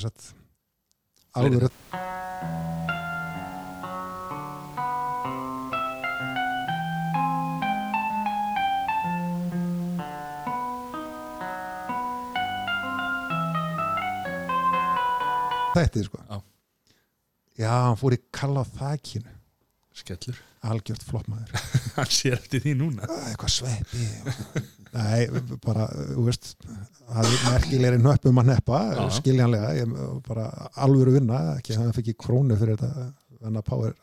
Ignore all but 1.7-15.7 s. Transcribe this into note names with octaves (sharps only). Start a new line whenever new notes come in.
F#3
E2
D3 F5
F#2
F#3
D3
B3
C3
C3 E5
F5
C3
F#5
E3 G5
C4 G#5
G#3 G5
A5
G#3
G#5
F#2 G5
A5
F3
F3
D3
B3
D#4
F#3
B3
G2 F#5
F5
C4
F5
E3 E5
D#5
G2 E5
F5
F#5
F2 C#5
C5
F#3 C5
B4
D3 B4
B4